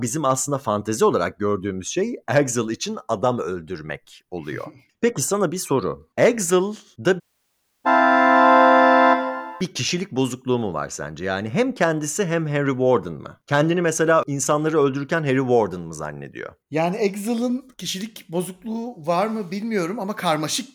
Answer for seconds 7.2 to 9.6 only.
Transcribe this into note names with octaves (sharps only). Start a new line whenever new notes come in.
C4 E4 C5 F5 A5